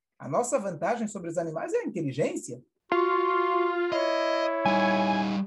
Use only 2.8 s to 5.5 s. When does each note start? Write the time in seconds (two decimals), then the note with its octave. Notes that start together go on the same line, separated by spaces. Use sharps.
2.92 F4 F#4 C6
3.92 E4 C#5 D#5
4.66 G3 D#4 G#5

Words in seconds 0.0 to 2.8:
A nossa vantagem sobre os animais é a inteligência?